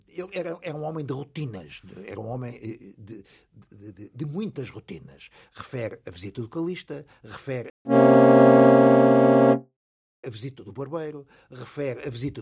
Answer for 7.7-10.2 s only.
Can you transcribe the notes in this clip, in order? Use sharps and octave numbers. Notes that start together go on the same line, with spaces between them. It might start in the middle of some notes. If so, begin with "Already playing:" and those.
C3 A#3 C#4